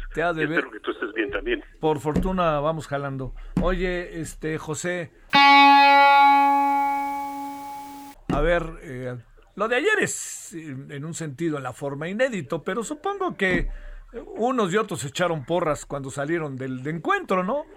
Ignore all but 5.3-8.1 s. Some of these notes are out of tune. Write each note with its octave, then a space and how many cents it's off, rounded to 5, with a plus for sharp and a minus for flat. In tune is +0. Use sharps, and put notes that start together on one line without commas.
C#4 +20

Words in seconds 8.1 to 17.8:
a ver, eh, lo de ayer es en un sentido en la forma inédito, pero supongo que unos y otros echaron porras cuando salieron del encuentro, ¿no?